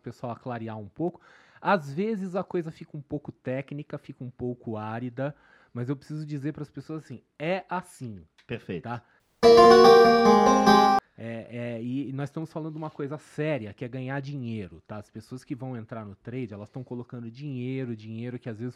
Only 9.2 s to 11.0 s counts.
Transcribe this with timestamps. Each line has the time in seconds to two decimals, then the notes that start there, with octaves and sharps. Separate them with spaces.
9.43 A#3 E4 E5
9.57 F4 F5
9.64 A#3
9.71 F#4 F#5
9.84 A#3 G4 G5
10.05 A#3
10.25 G#3
10.46 C4
10.67 G#3 G4 G5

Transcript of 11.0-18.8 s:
É, é, e nós estamos falando de uma coisa séria, que é ganhar dinheiro, tá? As pessoas que vão entrar no trade, elas estão colocando dinheiro, dinheiro que às vezes